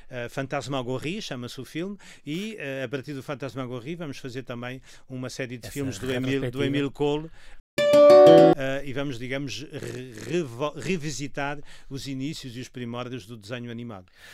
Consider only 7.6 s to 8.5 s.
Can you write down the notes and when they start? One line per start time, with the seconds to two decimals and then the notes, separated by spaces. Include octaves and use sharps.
7.78 D5
7.93 D4
8.10 F#4
8.26 E3
8.38 C#4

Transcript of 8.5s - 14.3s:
e vamos, digamos, re revisitar os inícios e os primórdios do desenho animado.